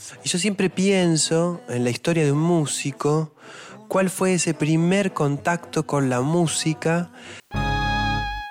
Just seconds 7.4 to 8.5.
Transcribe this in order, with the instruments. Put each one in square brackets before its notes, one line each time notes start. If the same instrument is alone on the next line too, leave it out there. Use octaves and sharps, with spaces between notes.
[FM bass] G1 [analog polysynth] G#2 C#3 D#6 [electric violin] G#5